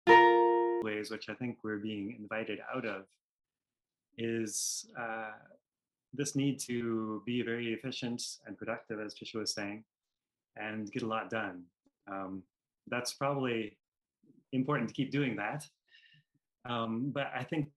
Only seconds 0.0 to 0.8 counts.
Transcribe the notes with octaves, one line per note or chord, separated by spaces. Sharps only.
F4 A#4 A#5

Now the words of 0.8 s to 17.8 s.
ways, which I think we're being invited out of, is uh, this need to be very efficient and productive, as Tricia was saying, and get a lot done. Um, that's probably important to keep doing that. Um, but I think